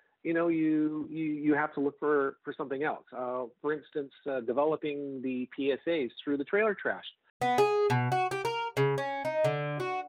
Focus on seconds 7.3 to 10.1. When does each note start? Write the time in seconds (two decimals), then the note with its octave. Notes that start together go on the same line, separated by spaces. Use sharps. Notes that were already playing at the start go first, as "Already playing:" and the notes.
7.42 B3
7.58 G#4
7.90 B2
8.12 F#4
8.31 G4
8.45 A#4
8.77 C#3
8.98 C#4
9.25 D#4
9.44 D3
9.80 F#4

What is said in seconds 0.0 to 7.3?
you know you you, you have to look for for something else. Uh, for instance, uh, developing the PSAs through the trailer trash